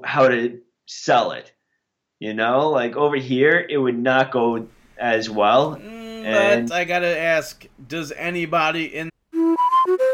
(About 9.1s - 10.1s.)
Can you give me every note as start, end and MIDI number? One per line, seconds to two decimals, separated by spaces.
9.34 9.57 64
9.57 9.68 83
9.71 9.86 84
9.87 9.95 66
9.99 10.11 72